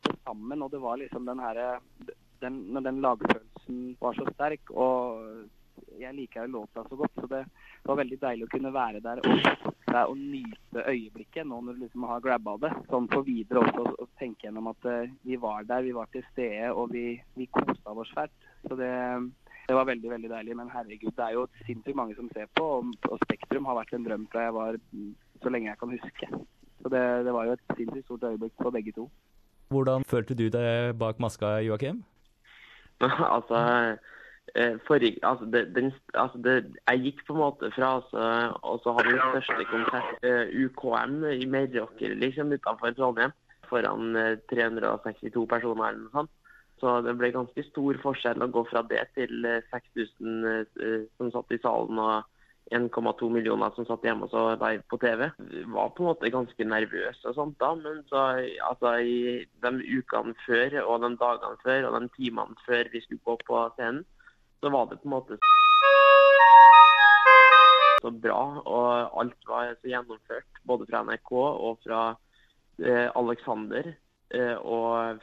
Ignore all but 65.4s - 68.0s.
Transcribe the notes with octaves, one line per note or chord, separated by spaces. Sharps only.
D#6
C#5
A#5
D#6
G#5
C5
D#6
D5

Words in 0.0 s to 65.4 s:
oppe sammen, og det var liksom den herre Når den lagfølelsen var så sterk, og jeg liker jo låta så godt, så det var veldig deilig å kunne være der og, der å nyte øyeblikket nå når du liksom har grabba det. Sånn for videre også å tenke gjennom at eh, vi var der, vi var til stede, og vi, vi kosa oss fælt. Så det, det var veldig veldig deilig. Men herregud, det er jo sinnssykt mange som ser på, og, og Spektrum har vært en drøm fra jeg var så lenge jeg kan huske. Så det, det var jo et sinnssykt stort øyeblikk for begge to. Hvordan følte du deg bak maska, Joakim? altså, forrige, altså, den, altså det, jeg gikk på en måte fra altså, og så hadde den største konsert, eh, UKM i Meråker, liksom, utenfor Trondheim, foran eh, 362 personer eller noe sånt. Så det ble ganske stor forskjell å gå fra det til eh, 6000 eh, som satt i salen og 1,2 millioner som satt hjemme og så live på TV. Jeg var på en måte ganske nervøs og sånt da, men så altså i de ukene før og de dagene før og de timene før vi skulle gå på scenen, så var det på en måte